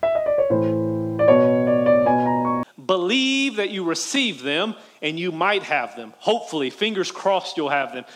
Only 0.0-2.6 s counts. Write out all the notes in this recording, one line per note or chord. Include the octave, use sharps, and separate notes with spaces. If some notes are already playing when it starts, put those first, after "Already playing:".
E5
D#5
D5
C#5
A2 E3 C5
D5
B2 C#5
D5
D5
B2 G#5
A#5
C#6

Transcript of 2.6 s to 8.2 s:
believe that you receive them and you might have them. Hopefully, fingers crossed, you'll have them.